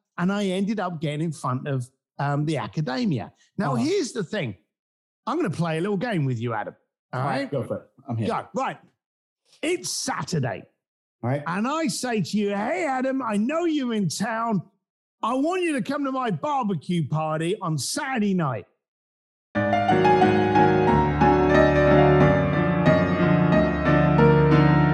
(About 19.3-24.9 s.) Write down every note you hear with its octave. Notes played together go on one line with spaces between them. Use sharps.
G#2 D5
F5
D#3 F#3 F#5
G#5
G#2 F#5
D#3 F#3 G#5
D2 A#5
D3 F#3 G#5
D5
D2 D#5
D5
D3 F#3
F5
F#2 D5
D3 F3 D5
F#2 D#5
D3 F3
D2 D#5
D3 F3 D5
D2 A#4
D3 F3 D#4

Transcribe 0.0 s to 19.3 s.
and I ended up getting in front of um, the Accademia. Now, oh. here's the thing I'm going to play a little game with you, Adam. All, All right? right? Go for it. I'm here. Go. right. It's Saturday. All right. And I say to you, hey, Adam, I know you're in town. I want you to come to my barbecue party on Saturday night.